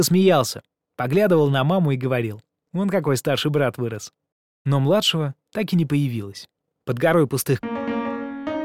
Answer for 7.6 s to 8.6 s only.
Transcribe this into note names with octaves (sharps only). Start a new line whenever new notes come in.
A#3
C#4
A#3
C#4
D#4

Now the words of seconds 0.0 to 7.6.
смеялся, поглядывал на маму и говорил, «Вон какой старший брат вырос». Но младшего так и не появилось. Под горой пустых